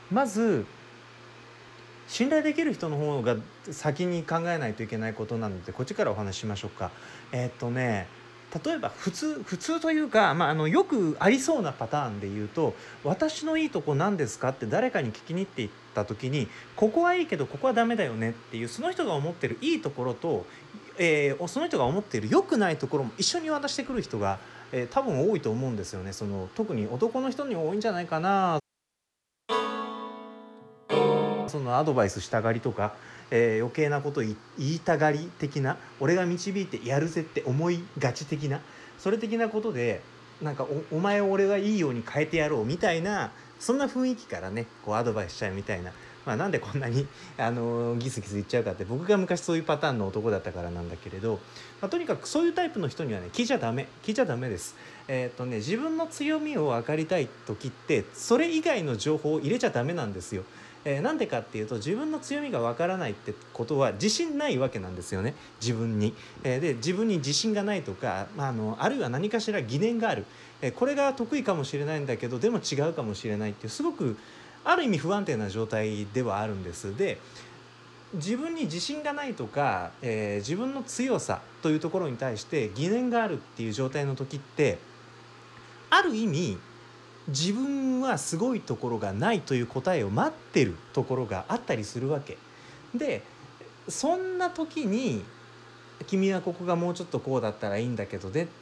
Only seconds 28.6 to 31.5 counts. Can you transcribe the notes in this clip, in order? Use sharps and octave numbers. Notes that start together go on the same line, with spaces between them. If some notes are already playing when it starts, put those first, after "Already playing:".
A3 B3 C#4 B4 C#5
G#2 D3 D#3 F#3 G3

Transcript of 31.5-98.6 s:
そのアドバイスしたがりとか、えー余計なこと言いたがり的な俺が導いてやるぜって思いがち的なそれ的なことでなんかおお前を俺がいいように変えてやろうみたいなそんな雰囲気からねこうアドバイスしちゃうみたいな、まあ、なんでこんなに、あのギスギス言っちゃうかって僕が昔そういうパターンの男だったからなんだけれど、まあ、とにかくそういうタイプの人にはね聞いちゃダメ聞いちゃダメです。えーっとね自分の強みを分かりたい時ってそれ以外の情報を入れちゃダメなんですよ。えーなんでかっていうと自分の強みがわからないってことは自信ないわけなんですよね自分に。えーで自分に自信がないとか、まあ、あのあるいは何かしら疑念がある、えーこれが得意かもしれないんだけどでも違うかもしれないっていうすごくある意味不安定な状態ではあるんです。で自分に自信がないとか、えー自分の強さというところに対して疑念があるっていう状態の時ってある意味自分はすごいところがないという答えを待ってるところがあったりするわけでそんな時に「君はここがもうちょっとこうだったらいいんだけどね」